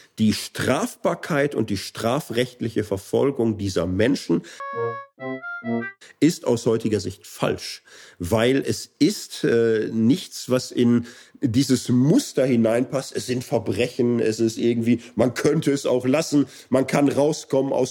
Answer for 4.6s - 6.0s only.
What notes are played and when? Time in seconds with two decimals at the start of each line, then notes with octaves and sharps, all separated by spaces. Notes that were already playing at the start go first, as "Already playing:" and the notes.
Already playing: C#5
4.75 A#2 A#3
5.19 C3 C4 E5
5.42 F5
5.64 A#2 A#3 E5
5.81 G4